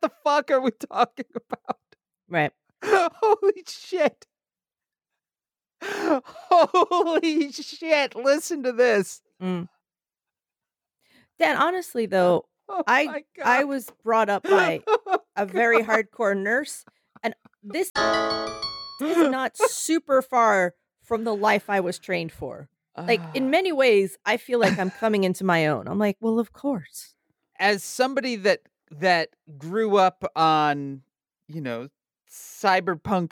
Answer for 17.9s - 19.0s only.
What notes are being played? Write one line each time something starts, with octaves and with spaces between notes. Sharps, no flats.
A2 G#3 C#4 A5
B5
C#6
D6
C#6